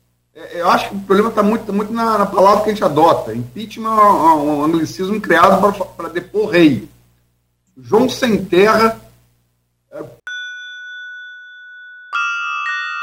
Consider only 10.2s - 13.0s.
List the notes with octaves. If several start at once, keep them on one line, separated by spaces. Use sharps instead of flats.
F#6
D6 D#6 F6 E7
F#6 A#6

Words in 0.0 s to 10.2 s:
É, eu acho que o problema está muito, muito na, na, palavra que a gente adota. Impeachment é um, um anglicismo criado para depor rei. João Sem Terra, é,